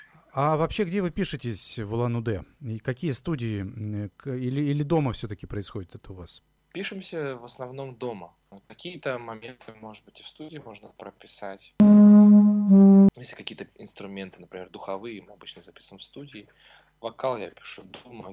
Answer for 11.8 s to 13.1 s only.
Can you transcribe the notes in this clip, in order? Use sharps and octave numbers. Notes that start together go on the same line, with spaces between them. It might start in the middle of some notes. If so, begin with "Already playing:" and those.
Already playing: G#3
G3